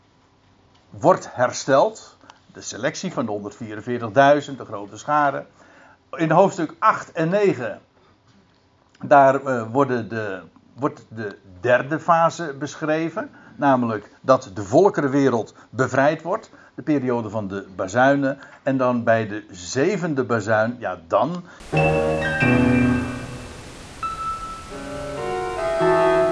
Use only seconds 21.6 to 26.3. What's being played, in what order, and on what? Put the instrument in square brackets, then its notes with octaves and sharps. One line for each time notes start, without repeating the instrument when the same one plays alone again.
[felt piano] D#2 D#3 C#5 F5 E7
G6 A#6
A1 E2 B2 D7 E7
[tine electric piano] E6
[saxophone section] C#3 G3
F4 F#4 A#4
D#4 G#4 E5
[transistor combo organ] E3 [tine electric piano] F#4 A5